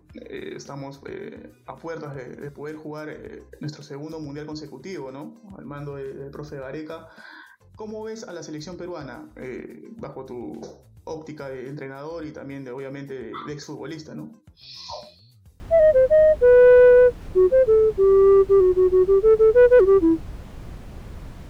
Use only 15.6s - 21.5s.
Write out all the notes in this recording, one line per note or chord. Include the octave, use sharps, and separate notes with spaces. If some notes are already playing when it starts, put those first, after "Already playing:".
E5
D#5
C5
D#5
B4
F#4
C5
A4
G4
G4
F#4
F#4
F#4
G4
A4
A4
B4
B4
F#4
G4
E4